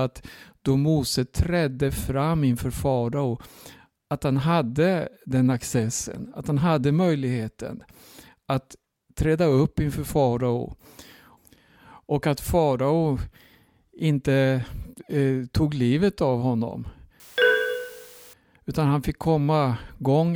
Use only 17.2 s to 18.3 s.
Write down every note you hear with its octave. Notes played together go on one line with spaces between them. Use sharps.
A4 B4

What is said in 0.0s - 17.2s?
att då Mose trädde fram inför farao att han hade den accessen, att han hade möjligheten att träda upp inför farao. Och att farao inte eh, tog livet av honom